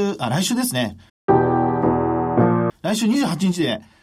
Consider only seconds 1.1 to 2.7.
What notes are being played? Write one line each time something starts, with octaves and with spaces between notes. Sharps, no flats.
E2 B2 G4
E2 B2
A#2 F3